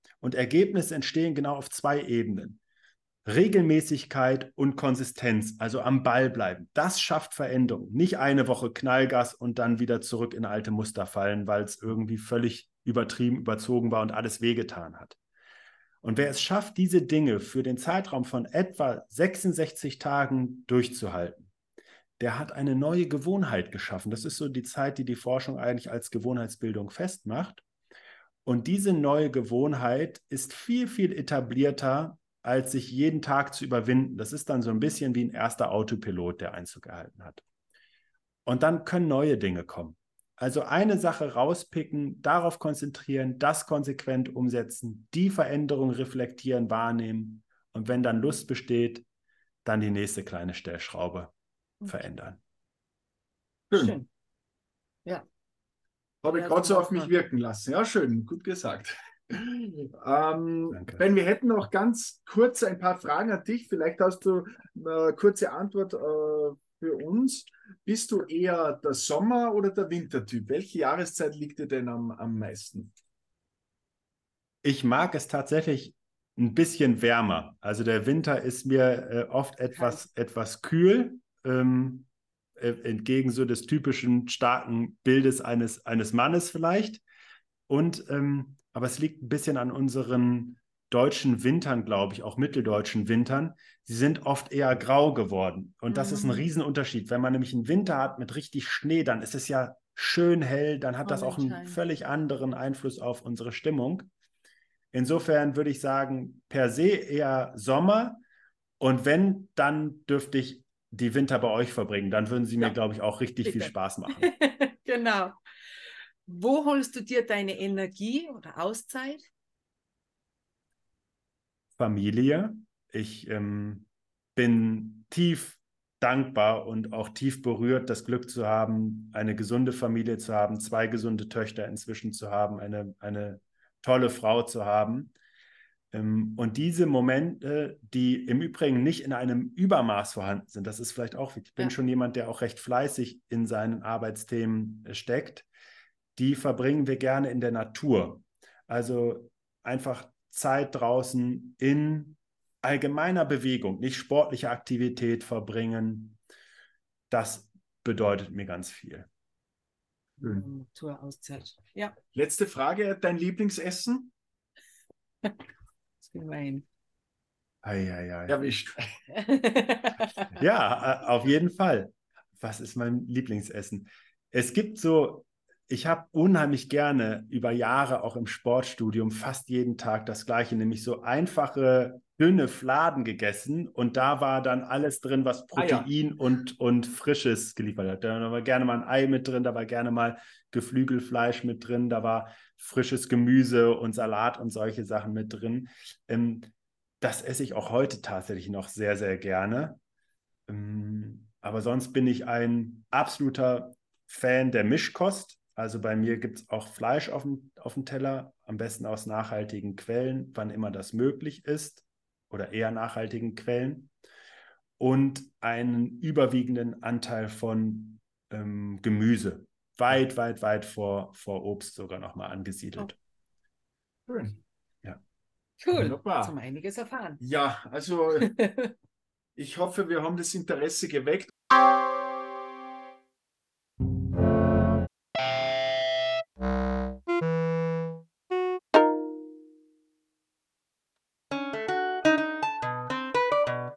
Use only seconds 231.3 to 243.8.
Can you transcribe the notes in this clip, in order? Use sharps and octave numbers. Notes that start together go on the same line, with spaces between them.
C4 G4 C#5 C6 D6
A#1 F#2 C3
F2 C#3 A3
F1 F#3
E5 G5
C2
F4
E3
F#4
D#4 F4 A#4
C#4
A3
F#4
D#4
D#4
A5
B2
C4
B4
D5
B2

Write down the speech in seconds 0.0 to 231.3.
und Ergebnisse entstehen genau auf zwei Ebenen. Regelmäßigkeit und Konsistenz, also am Ball bleiben. Das schafft Veränderung. Nicht eine Woche Knallgas und dann wieder zurück in alte Muster fallen, weil es irgendwie völlig übertrieben, überzogen war und alles wehgetan hat. Und wer es schafft, diese Dinge für den Zeitraum von etwa 66 Tagen durchzuhalten, der hat eine neue Gewohnheit geschaffen. Das ist so die Zeit, die die Forschung eigentlich als Gewohnheitsbildung festmacht. Und diese neue Gewohnheit ist viel, viel etablierter, als sich jeden Tag zu überwinden. Das ist dann so ein bisschen wie ein erster Autopilot, der Einzug erhalten hat. Und dann können neue Dinge kommen. Also eine Sache rauspicken, darauf konzentrieren, das konsequent umsetzen, die Veränderung reflektieren, wahrnehmen. Und wenn dann Lust besteht, dann die nächste kleine Stellschraube okay. verändern. Schön. Ja. Habe ich gerade so auf mich wirken lassen. Ja, schön, gut gesagt. Ähm, ben, wir hätten noch ganz kurz ein paar Fragen an dich. Vielleicht hast du eine kurze Antwort äh, für uns. Bist du eher der Sommer- oder der Wintertyp? Welche Jahreszeit liegt dir denn am, am meisten? Ich mag es tatsächlich ein bisschen wärmer. Also der Winter ist mir äh, oft etwas, etwas kühl. Ähm, äh, entgegen so des typischen starken Bildes eines, eines Mannes vielleicht. Und ähm, aber es liegt ein bisschen an unseren deutschen Wintern, glaube ich, auch mitteldeutschen Wintern. Sie sind oft eher grau geworden. Und das mhm. ist ein mhm. Riesenunterschied. Wenn man nämlich einen Winter hat mit richtig Schnee, dann ist es ja schön hell, dann hat oh, das auch einen völlig anderen Einfluss auf unsere Stimmung. Insofern würde ich sagen, per se eher Sommer. Und wenn, dann dürfte ich die Winter bei euch verbringen. Dann würden sie mir, glaube ich, auch richtig Bitte. viel Spaß machen. genau. Wo holst du dir deine Energie oder Auszeit? Familie. Ich ähm, bin tief dankbar und auch tief berührt, das Glück zu haben, eine gesunde Familie zu haben, zwei gesunde Töchter inzwischen zu haben, eine, eine tolle Frau zu haben. Ähm, und diese Momente, die im Übrigen nicht in einem Übermaß vorhanden sind, das ist vielleicht auch, ich bin ja. schon jemand, der auch recht fleißig in seinen Arbeitsthemen äh, steckt, die verbringen wir gerne in der Natur. Also einfach Zeit draußen in allgemeiner Bewegung, nicht sportliche Aktivität verbringen. Das bedeutet mir ganz viel. Naturauszeit. Ja. Letzte Frage, dein Lieblingsessen? gemein. Eieiei. Erwischt. ja, äh, auf jeden Fall. Was ist mein Lieblingsessen? Es gibt so, ich habe unheimlich gerne über Jahre auch im Sportstudium fast jeden Tag das gleiche, nämlich so einfache dünne Fladen gegessen und da war dann alles drin, was Protein ah, ja. und, und Frisches geliefert hat. Da war gerne mal ein Ei mit drin, da war gerne mal Geflügelfleisch mit drin, da war frisches Gemüse und Salat und solche Sachen mit drin. Ähm, das esse ich auch heute tatsächlich noch sehr, sehr gerne. Ähm, aber sonst bin ich ein absoluter Fan der Mischkost. Also bei mir gibt es auch Fleisch auf dem, auf dem Teller, am besten aus nachhaltigen Quellen, wann immer das möglich ist oder eher nachhaltigen Quellen und einen überwiegenden Anteil von ähm, Gemüse. Weit, weit, weit vor, vor Obst sogar nochmal angesiedelt. Oh. Schön. Ja. Cool. Wunderbar. Zum einiges erfahren. Ja, also ich hoffe, wir haben das Interesse geweckt.